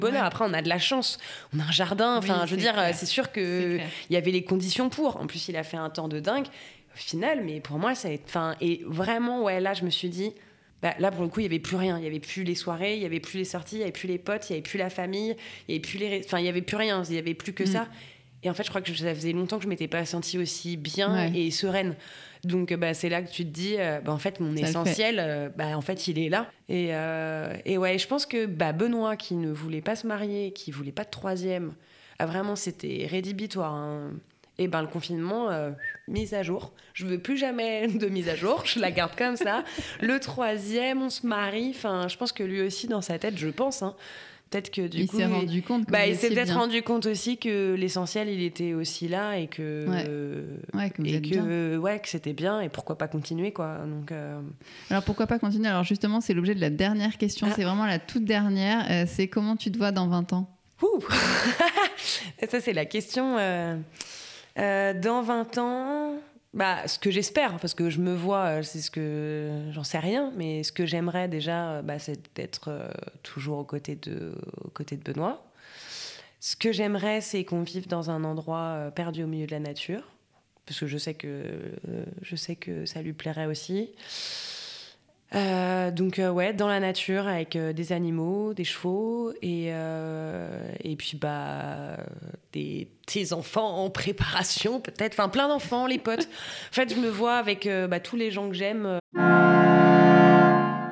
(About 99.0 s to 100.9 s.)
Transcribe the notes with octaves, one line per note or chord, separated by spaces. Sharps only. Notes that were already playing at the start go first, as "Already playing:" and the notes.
D3 F3 G#3 A#3 C#4 F4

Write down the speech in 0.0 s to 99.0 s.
bonheur. Après, on a de la chance, on a un jardin. Enfin, je veux dire, c'est sûr que il y avait les conditions pour. En plus, il a fait un temps de dingue. Au final, mais pour moi, ça a été, enfin, et vraiment, ouais, là, je me suis dit, bah, là pour le coup il y avait plus rien il y avait plus les soirées il y avait plus les sorties il y avait plus les potes il y avait plus la famille il y avait plus les enfin il y avait plus rien il y avait plus que mm. ça Et en fait, je crois que ça faisait longtemps que je m'étais pas sentie aussi bien et sereine. Donc, bah, c'est là que tu te dis, euh, bah, en fait, mon essentiel, euh, bah, en fait, il est là. Et, euh, et ouais, je pense que bah, Benoît, qui ne voulait pas se marier, qui voulait pas de troisième, a vraiment, c'était rédhibitoire. Hein. Et ben le confinement, mise à jour. Je veux plus jamais de mise à jour. Je la garde comme ça. le troisième, on se marie. Enfin, je pense que lui aussi dans sa tête, je pense. Hein, peut-être que du il coup s'est rendu compte bah, il s'est peut-être rendu compte aussi que l'essentiel il était aussi là et que ouais, que et que ouais que c'était bien et pourquoi pas continuer quoi donc euh, alors pourquoi pas continuer? Alors justement c'est l'objet de la dernière question ah. c'est vraiment la toute dernière euh, c'est comment tu te vois dans 20 ans? Ouh ça c'est la question euh, dans 20 ans bah, ce que j'espère, parce que je me vois, euh, c'est ce que j'en sais rien, mais ce que j'aimerais déjà, euh, bah, c'est d'être toujours aux côtés de, aux côtés de Benoît. Ce que j'aimerais, c'est qu'on vive dans un endroit perdu au milieu de la nature, parce que je sais que je sais que ça lui plairait aussi. Euh, donc euh, ouais, dans la nature avec euh, des animaux, des chevaux et et puis bah des petits enfants en préparation peut-être, enfin plein d'enfants, les potes. En fait, je me vois avec bah, tous les gens que j'aime,